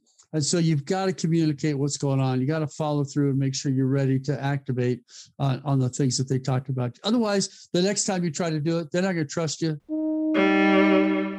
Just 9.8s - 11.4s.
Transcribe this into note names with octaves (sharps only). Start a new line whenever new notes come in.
D#4
G3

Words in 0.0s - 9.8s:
And so you've got to communicate what's going on. You got to follow through and make sure you're ready to activate uh, on the things that they talked about. Otherwise, the next time you try to do it, they're not going to trust you.